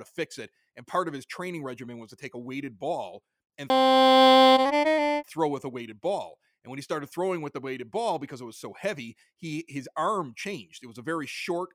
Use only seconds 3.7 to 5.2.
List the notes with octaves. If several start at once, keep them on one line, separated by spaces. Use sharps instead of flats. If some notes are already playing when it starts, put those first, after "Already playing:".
Already playing: C4
C4
C#4
D4
D#4
D4